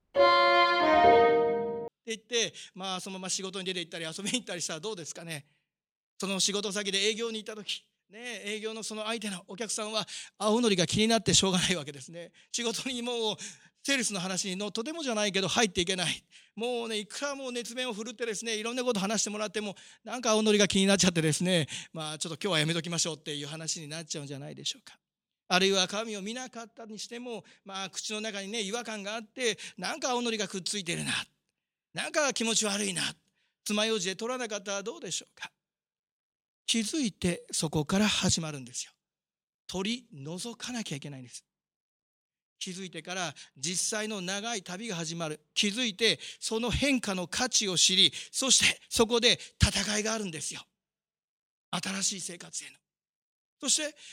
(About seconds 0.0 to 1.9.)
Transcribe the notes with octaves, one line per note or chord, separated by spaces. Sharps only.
F4 C#5
D#4 D#5
F5
A#4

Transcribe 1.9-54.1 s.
言ってまあそのまま仕事に出て行ったり遊びに行ったりしたらどうですかねその仕事先で営業に行った時ね、営業のその相手のお客さんは青のりが気になってしょうがないわけですね。仕事にもうセールスの話のとてもじゃないけど入っていけない。もうね、いくらもう熱弁を振るってですね、いろんなこと話してもらっても、なんか青のりが気になっちゃってですね、まあちょっと今日はやめときましょうっていう話になっちゃうんじゃないでしょうか。あるいは鏡を見なかったにしても、まあ、口の中にね違和感があってなんか青のりがくっついてるな。なんか気持ち悪いな。爪楊枝で取らなかったらどうでしょうか。気づいてそこから始まるんですよ。取り除かなきゃいけないんです。気づいてから実際の長い旅が始まる気づいてその変化の価値を知りそしてそこで戦いがあるんですよ新しい生活へのそして